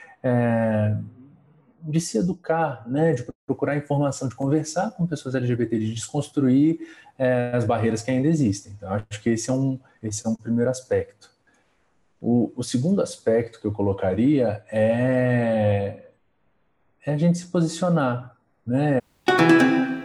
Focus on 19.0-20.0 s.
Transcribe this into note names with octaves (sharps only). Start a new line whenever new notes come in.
F#4
E3
E4
C4